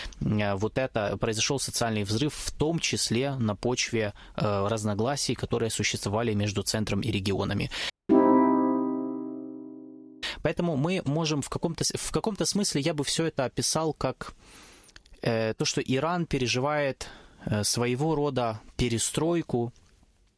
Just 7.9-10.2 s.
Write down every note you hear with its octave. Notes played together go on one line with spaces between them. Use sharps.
C4 D#4 E4 G4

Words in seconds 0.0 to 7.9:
э, вот это произошел социальный взрыв, в том числе на почве э, разногласий, которые существовали между центром и регионами.